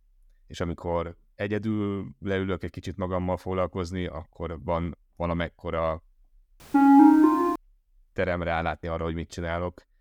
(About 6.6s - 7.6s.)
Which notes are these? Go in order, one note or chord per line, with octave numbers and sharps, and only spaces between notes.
C#4
D#4
F4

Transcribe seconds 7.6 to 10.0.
terem rálátni arra, hogy mit csinálok.